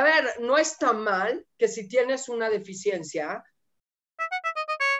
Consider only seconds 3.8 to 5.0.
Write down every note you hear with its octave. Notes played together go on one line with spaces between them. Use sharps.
E5
F#5
E5
D#5
D#5
C#5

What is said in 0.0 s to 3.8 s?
ver, no está mal que si tienes una deficiencia,